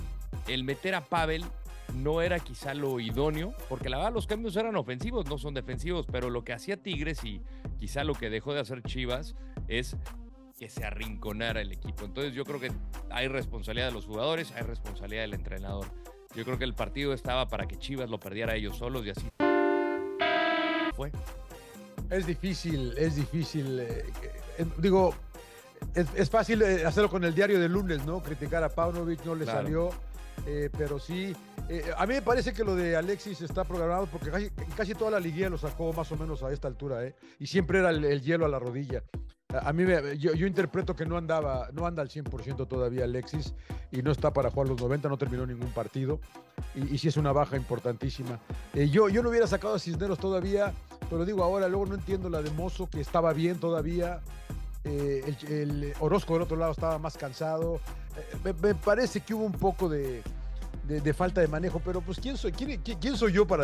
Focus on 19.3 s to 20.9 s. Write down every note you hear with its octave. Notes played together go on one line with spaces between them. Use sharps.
D4 F4 G4
D#4 E4 F5